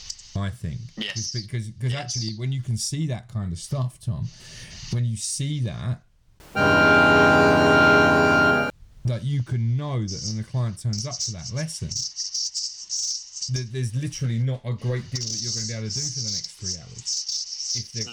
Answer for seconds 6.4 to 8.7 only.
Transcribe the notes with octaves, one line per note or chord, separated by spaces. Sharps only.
E2 G2 C#3 G#3 G5 F6